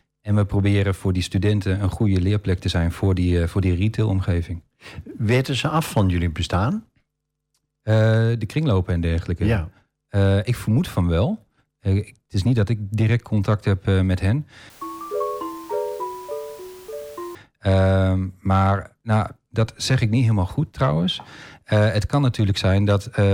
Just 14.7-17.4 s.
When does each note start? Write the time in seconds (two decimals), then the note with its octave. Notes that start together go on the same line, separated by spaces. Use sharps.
14.81 E4 C#6
15.01 D6
15.11 G#4 B4 D5
15.20 C#6
15.41 E4 C6
15.69 G#4 B4 D5 A#5
15.99 F#4 B5
16.28 A4 D5
16.59 F#4
16.88 A4 D5
17.18 F4 C6